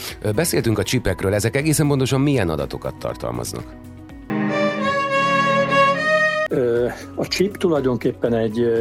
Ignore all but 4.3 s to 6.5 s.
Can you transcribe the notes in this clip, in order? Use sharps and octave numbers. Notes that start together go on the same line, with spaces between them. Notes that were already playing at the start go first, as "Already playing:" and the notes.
Already playing: C3 D#3 G#3
D5
C#5
C#3 F3 A3 C#4 C#5
C#5
D#5